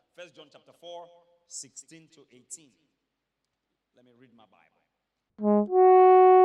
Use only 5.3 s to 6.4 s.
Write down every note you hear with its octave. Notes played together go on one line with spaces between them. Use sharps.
G#3
F#4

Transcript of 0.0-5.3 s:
First John chapter 4, 16 to 18. Let me read my Bible.